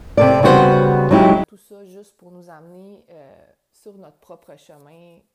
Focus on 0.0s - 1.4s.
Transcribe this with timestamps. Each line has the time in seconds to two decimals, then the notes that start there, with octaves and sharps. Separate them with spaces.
0.17 C3 A4 D5
0.43 C#3 G3 B3 F#4 C5
1.11 F#3 G#3 D#4 E4 G4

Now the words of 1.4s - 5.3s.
Tout ça juste pour nous amener euh, sur notre propre chemin